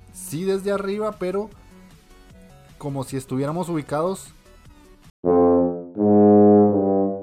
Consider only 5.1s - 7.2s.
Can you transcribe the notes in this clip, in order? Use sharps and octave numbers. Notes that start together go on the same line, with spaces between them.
F2
G#2
G2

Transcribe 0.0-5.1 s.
sí desde arriba, pero como si estuviéramos ubicados.